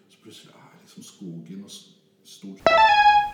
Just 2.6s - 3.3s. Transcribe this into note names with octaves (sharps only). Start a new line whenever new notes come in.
E5
A5
G#5